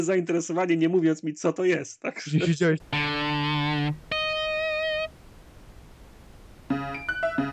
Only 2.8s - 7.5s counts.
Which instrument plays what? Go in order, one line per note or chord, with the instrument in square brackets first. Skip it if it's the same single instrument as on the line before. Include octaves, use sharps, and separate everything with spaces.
[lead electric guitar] D3
D#5
[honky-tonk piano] C#3
D7
F#6
E5
C#3